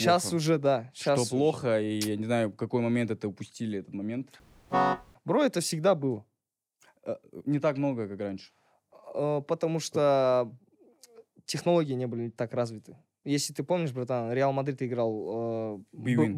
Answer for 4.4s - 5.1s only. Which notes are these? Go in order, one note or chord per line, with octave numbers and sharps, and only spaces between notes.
C#3 F#3 B3 F#4